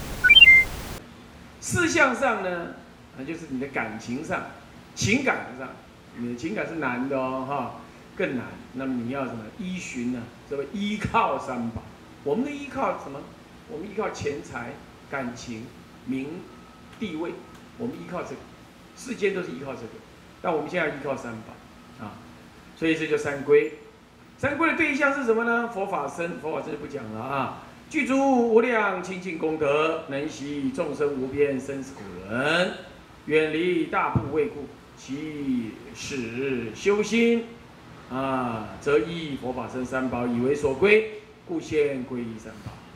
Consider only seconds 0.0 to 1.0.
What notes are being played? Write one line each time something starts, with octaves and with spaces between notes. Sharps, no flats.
F#6
D7
G7
F7
C7